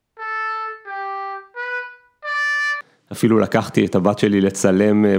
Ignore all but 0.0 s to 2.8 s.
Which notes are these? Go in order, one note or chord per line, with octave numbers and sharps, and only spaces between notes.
A4
G4
B4
D5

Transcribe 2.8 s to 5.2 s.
אפילו לקחתי את הבת שלי לצלם אה,